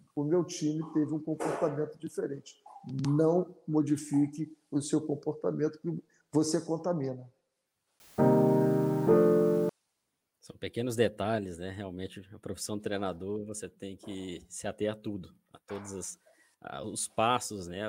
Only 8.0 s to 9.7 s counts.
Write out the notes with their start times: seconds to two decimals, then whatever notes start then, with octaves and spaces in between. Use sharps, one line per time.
8.18 C3 D#3 G3 A#3 D#4
9.07 F3 A3 D4 A4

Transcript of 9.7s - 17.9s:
São pequenos detalhes, né? Realmente, a profissão de treinador, você tem que se ater a tudo, a todos os, os passos, né?